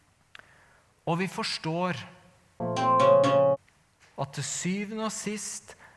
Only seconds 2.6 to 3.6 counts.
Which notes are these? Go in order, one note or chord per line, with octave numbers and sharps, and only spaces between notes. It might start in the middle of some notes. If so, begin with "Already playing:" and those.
Already playing: A#2 F3 A3 A#3
C4
C#3 C#4
C#3 C#4